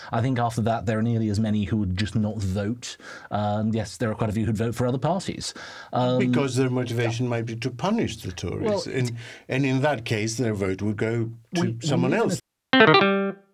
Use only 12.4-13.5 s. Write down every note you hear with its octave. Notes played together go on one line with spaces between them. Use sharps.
C4
A3
D#3
G4
G3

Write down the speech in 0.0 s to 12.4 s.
I think after that, there are nearly as many who would just not vote. And yes, there are quite a few who'd vote for other parties. Um, Because their motivation might be to punish the Tories, Well, and and in that case, their vote would go to we, someone we live else.